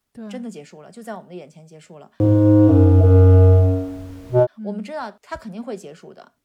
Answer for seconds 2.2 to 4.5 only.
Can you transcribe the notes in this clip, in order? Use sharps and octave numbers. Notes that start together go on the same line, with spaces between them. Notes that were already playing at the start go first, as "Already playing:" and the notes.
Already playing: G#2
F#2
F#2
B2